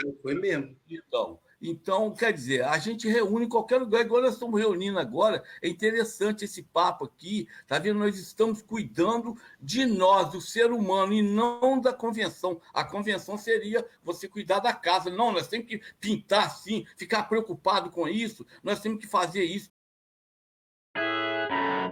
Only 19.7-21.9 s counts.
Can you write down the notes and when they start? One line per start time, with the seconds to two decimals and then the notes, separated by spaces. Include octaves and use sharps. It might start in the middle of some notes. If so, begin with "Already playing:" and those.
20.97 A2 G#4 E5 F#6
21.51 F#2 A3 A#5 B5